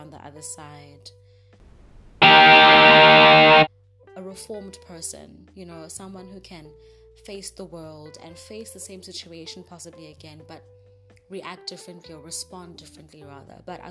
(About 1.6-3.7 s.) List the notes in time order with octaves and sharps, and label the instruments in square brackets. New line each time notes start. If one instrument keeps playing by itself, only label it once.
[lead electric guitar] D#3 G4